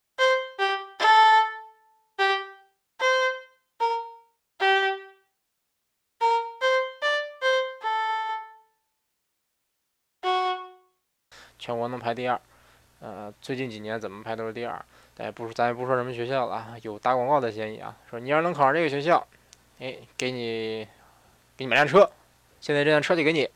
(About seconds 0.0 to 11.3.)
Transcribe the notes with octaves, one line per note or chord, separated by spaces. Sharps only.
C5
G4
A4
G4
C5
A#4
G4
A#4
C5
D5
C5
A4
F#4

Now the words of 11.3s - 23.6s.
全国能排第二，呃，最近几年怎么排都是第二。咱也不咱也不说什么学校了啊，有打广告的嫌疑啊。说你要能考上这个学校，哎，给你给你买辆车，现在这辆车就给你。